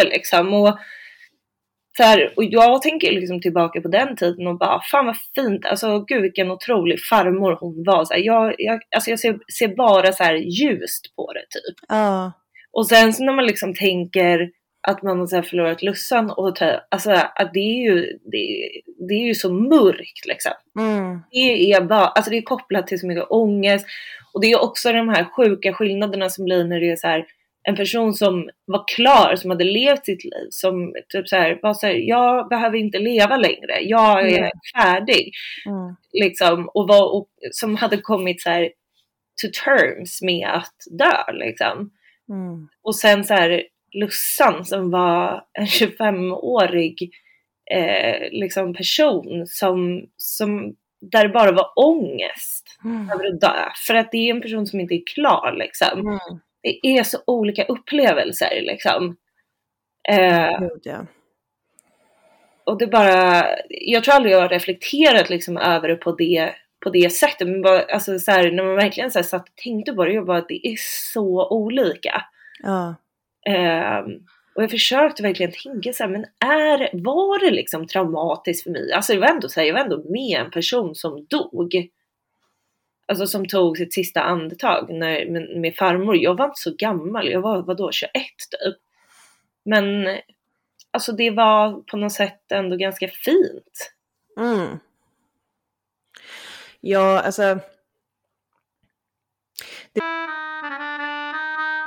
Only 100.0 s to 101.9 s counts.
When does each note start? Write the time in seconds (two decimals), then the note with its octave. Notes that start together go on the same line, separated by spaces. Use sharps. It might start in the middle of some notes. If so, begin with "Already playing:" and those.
Already playing: E4
100.27 D#4
100.62 D4
100.70 C#4
100.78 D4
100.98 D4
101.33 D#4
101.57 D#4